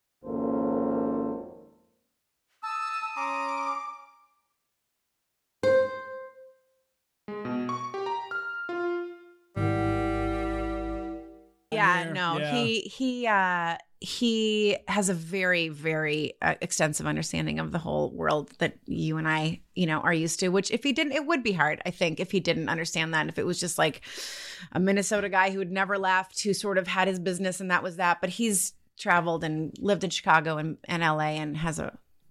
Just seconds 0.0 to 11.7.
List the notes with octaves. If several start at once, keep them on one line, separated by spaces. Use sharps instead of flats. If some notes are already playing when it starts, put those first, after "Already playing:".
G#1 F2 A#3 C#4 A4 C5
A5 D#6 E6
C#4 A#5 C6 D6
C5
G#3
B2
C#6
G4
A#5
F6
F4
G#1 G3 E4 A#4 F#5